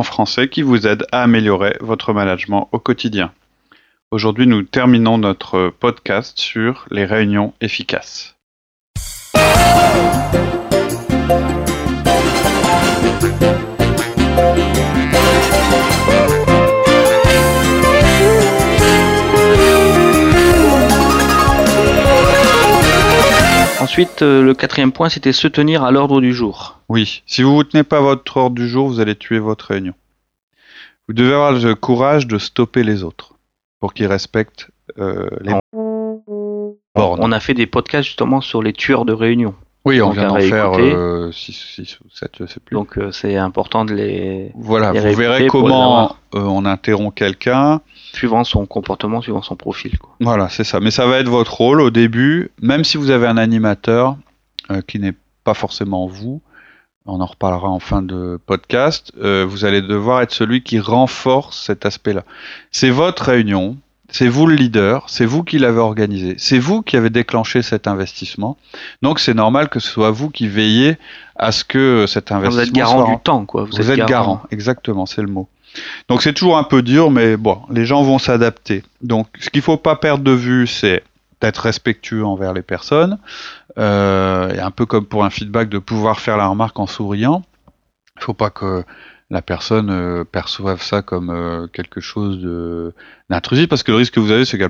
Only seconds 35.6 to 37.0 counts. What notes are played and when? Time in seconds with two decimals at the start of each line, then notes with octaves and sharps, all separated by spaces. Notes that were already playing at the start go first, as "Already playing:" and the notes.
35.74 A3
36.29 G#3